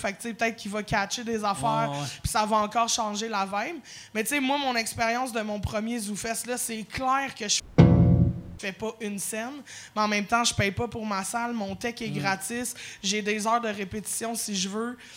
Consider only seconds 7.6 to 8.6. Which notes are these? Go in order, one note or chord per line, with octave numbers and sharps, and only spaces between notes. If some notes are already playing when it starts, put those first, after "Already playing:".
B1 F2 A2 E3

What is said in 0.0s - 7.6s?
Fait que, tu sais, peut-être qu'il va catcher des affaires. Puis ça va encore changer la vibe. Mais tu sais, moi, mon expérience de mon premier ZooFest, là, c'est clair que je